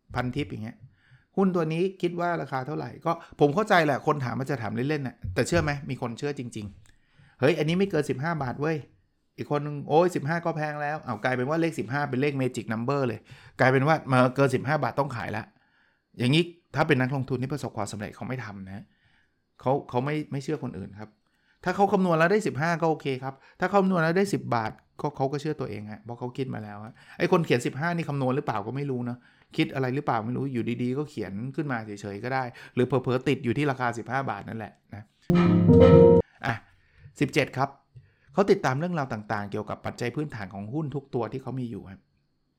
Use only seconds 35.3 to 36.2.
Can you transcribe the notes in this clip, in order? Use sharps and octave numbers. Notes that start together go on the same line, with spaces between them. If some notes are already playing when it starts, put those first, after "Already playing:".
Already playing: F3
G#2
F2 A#4
C5
F3 A#4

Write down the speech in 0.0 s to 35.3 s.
พันทิปอย่างเงี้ยหุ้นตัวนี้คิดว่าราคาเท่าไหร่ก็ผมเข้าใจแหละคนถามมันจะถามเล่นๆน่ะแต่เชื่อไหมมีคนเชื่อจริง ๆ เฮ้ย อันนี้ไม่เกิน 15 บาทเว้ย อีกคนนึงโอ้ย15 ก็แพงแล้วเอากลายเป็นว่าเลข 15 เป็นเลขเมจิกนัมเบอร์เลย กลายเป็นว่ามาเกิน 15 บาทต้องขายละ อย่างนี้ถ้าเป็นนักลงทุนที่ประสบความสำเร็จเขาไม่ทำนะเขาเขาไม่ไม่เชื่อคนอื่นครับ ถ้าเขาคำนวณแล้วได้ 15 ก็โอเคครับ ถ้าคำนวณแล้วได้ 10 บาท ก็เขาก็เชื่อตัวเองฮะเพราะเขาคิดมาแล้ว ไอ้คนเขียน 15 นี่คำนวณหรือเปล่าก็ไม่รู้นะ คิดอะไรหรือเปล่าไม่รู้อยู่ดีๆ ก็เขียนขึ้นมาเฉยๆก็ได้ หรือเพอๆติดอยู่ที่ราคา 15 บาทนั่นแหละนะ